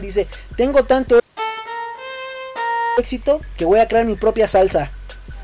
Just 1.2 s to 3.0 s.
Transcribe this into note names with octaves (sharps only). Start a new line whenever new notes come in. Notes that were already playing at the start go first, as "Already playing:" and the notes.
A4
A#4
C5
A#4